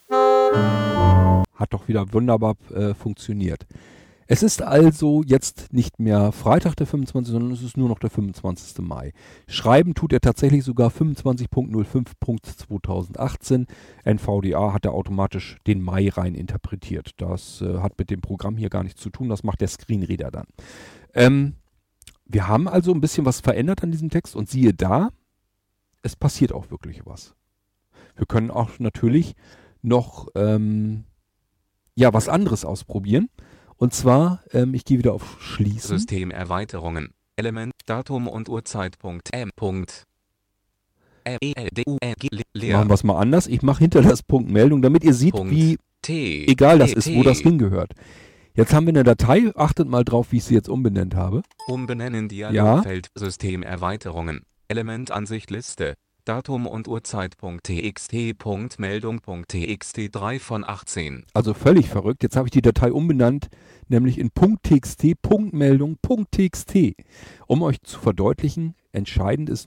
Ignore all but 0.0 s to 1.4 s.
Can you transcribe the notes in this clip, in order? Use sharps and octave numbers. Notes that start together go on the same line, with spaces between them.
C4 G#4
A2 G#3 D4
F#1 F#2 F4 A5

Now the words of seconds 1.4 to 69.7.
hat doch wieder wunderbar äh, funktioniert. Es ist also jetzt nicht mehr Freitag der 25., sondern es ist nur noch der 25. Mai. Schreiben tut er tatsächlich sogar 25.05.2018. NVDA hat er automatisch den Mai rein interpretiert. Das äh, hat mit dem Programm hier gar nichts zu tun, das macht der Screenreader dann. Ähm, wir haben also ein bisschen was verändert an diesem Text und siehe da, es passiert auch wirklich was. Wir können auch natürlich noch ähm, ja was anderes ausprobieren. Und zwar, ähm, ich gehe wieder auf Schließen. Systemerweiterungen. Element, Datum und Uhrzeit.m. Punkt. M, E, L, D, U, N, G, le- leer. Machen wir es mal anders. Ich mache hinter das Punkt Meldung, damit ihr seht, Punkt. wie T. egal das T, ist, wo das hingehört. Jetzt haben wir eine Datei. Achtet mal drauf, wie ich sie jetzt umbenannt habe. Umbenennen Dialogfeld Systemerweiterungen. Elementansicht Liste. Datum und. Punkt Meldung.txt 3 von 18. Also völlig verrückt. Jetzt habe ich die Datei umbenannt, nämlich in .txt, .txt. Um euch zu verdeutlichen, entscheidend ist